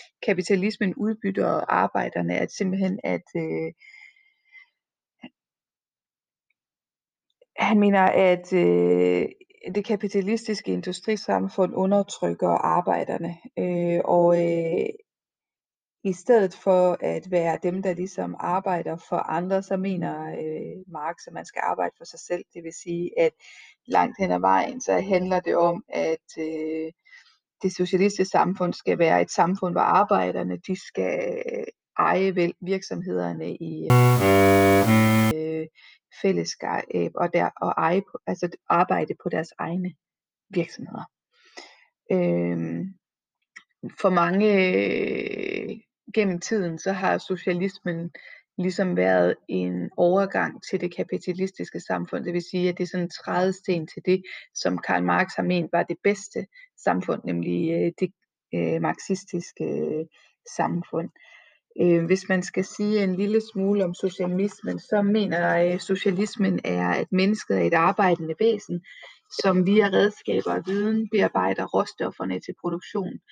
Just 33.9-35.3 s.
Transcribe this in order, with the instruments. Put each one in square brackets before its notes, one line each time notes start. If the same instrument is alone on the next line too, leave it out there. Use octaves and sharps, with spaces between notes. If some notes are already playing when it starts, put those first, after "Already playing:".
Already playing: [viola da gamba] B2
G2
A2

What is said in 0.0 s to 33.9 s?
kapitalismen udbytter arbejderne, at simpelthen at øh, han mener, at øh, det kapitalistiske industrisamfund undertrykker arbejderne, øh, og øh, i stedet for at være dem, der ligesom arbejder for andre, så mener øh, Marx, at man skal arbejde for sig selv. Det vil sige, at langt hen ad vejen, så handler det om, at øh, det socialistiske samfund skal være et samfund, hvor arbejderne de skal øh, eje virksomhederne i